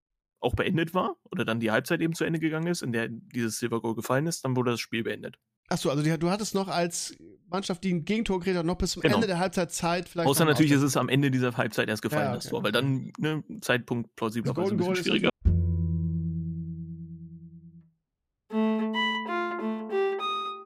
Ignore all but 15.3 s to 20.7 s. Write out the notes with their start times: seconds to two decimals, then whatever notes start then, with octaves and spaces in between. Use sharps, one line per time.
15.45 F2 E3
18.51 A3
18.94 B5
19.27 F4
19.61 A3
19.91 G4
20.20 D#6